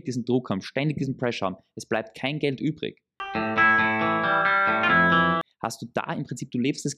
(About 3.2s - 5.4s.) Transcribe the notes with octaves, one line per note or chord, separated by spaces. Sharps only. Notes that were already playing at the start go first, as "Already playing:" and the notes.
Already playing: G4
A2
A2 E4
A2
E3
G3
G3
A2
F4
F2 E4
E3